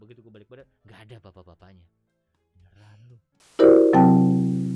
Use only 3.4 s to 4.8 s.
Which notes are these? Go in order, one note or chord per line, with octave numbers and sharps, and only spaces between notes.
E4 F#4 G4 A#4 C5 D5
C3 F#3 C4 G5 A5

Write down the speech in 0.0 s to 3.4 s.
begitu gue balik badan nggak ada bapak-bapaknya beneran lu